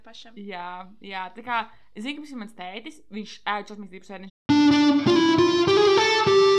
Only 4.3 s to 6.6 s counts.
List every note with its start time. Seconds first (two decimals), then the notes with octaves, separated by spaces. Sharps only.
4.50 D4
4.71 D4
5.07 F4
5.16 E4
5.39 F4
5.68 G4
5.77 G#4
5.87 G4
5.97 A4
6.27 G4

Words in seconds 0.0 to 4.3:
pašam. Jā, jā, tā kā zinu, ka tas ir mans tētis. Viņš ēd šausmīgi stiprs ēdienu,